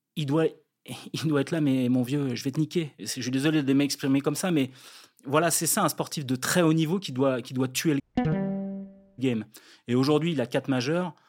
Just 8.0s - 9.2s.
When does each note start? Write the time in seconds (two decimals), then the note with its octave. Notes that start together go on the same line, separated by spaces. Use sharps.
8.17 B3
8.25 D#3
8.32 G3